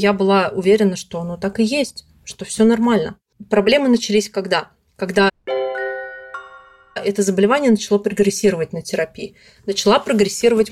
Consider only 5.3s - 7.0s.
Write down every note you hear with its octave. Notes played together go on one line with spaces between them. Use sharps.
G4 C5 E5 G5
F#6 A#6
C#6 F6